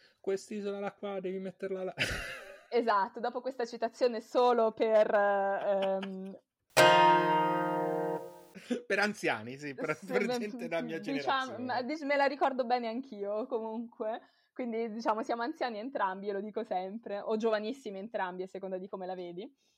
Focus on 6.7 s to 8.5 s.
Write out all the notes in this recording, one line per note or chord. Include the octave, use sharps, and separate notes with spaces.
D#3 F3 D#4